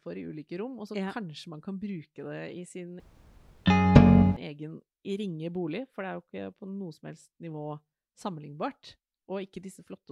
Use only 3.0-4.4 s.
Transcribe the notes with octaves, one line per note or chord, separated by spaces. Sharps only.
F#2 G#4
F#1 D3 A#3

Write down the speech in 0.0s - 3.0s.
for i ulike rom, og så ja. kanskje man kan bruke det i sin